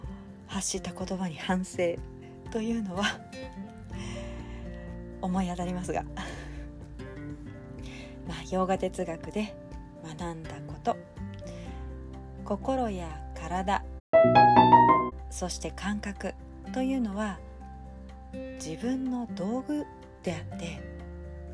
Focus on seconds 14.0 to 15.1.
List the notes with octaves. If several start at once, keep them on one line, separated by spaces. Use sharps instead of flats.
E5
B1
G#5
B1 A5
A#5
B2 C6